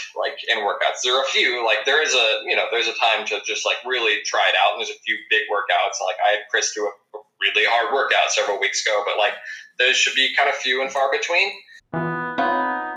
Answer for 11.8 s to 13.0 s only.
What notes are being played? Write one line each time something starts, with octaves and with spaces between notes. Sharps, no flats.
E3 B3 F4
B3 C4 D#4 F4 C#5